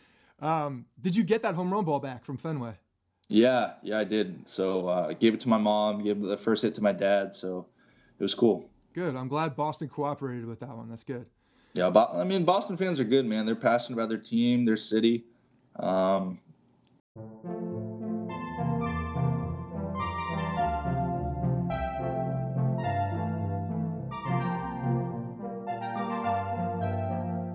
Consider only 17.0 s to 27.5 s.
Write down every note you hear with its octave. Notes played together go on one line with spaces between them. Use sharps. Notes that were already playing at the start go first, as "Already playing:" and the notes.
A2
F3 A3
A2
A3
F3
E2 A5 C6
C3 E3 A#3
D6
E2 A5 C6
C3 E3 A#3
F2
E3 G3
C6
F2 A#5 D6
A#5 D6
E3 G3 D6
A5 C6
D2 F5 A5
C3 F3
D2
C3 F3
C2 E5 G5
C3 F3 A3
C2
C3 F3 A3
A#5
G2 F5 A5
E3 A3
G2
E3 A3
C2
A#5 D6
C3 F3 A#3 A5 C6
G5 A#5
C2
C3 F3 A#3
A#2
G3 A#3
A#2 F5 A5
G5 A#5
G3 A#3 A#5 D6
A5 C6
G2 F5 A5
F3 A#3
G2 E5 G5
F3 A#3